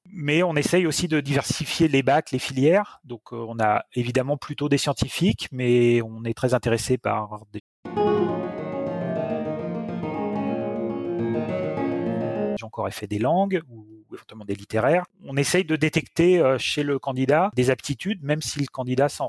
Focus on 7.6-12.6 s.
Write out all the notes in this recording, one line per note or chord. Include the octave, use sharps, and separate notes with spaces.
F3 F#4
G#3 G#4
F#4
F3 F4
C#4 D#4
F#3
D#3
C#4
F3
C3
D#3
A#3
D#3
F3
A#3
F3
D#3 D#4
G#3 C#4
D#3 C#4
A#2
G#3
A#2
C#4
F3
A#2
D#3
F#3
D#3
A#2 C#4
F3
A#2
D#3
G#3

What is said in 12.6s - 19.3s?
gens qui auraient fait des langues ou éventuellement des littéraires. On essaye de détecter euh, chez le candidat des aptitudes, même si le candidat s'en